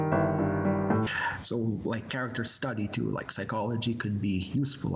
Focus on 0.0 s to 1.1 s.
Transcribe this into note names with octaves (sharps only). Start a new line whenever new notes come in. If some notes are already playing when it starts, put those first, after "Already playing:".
Already playing: G2 D#3 G3
G1 E5
G2
G3
A2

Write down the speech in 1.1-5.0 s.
So like character study too, like psychology could be useful.